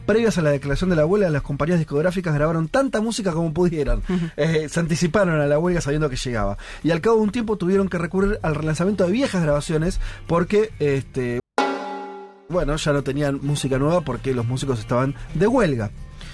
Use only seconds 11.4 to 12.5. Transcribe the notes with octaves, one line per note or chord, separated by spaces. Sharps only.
G3 C#4